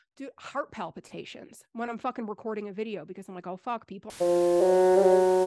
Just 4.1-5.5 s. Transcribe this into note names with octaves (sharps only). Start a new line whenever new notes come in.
F3
F#3
G3
F#3